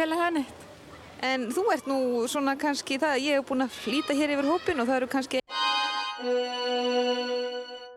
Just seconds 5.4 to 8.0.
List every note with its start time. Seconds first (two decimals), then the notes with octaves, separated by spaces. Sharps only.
5.52 G#5 A#5 C6 D#6 F#6 G6
6.16 B3 F#6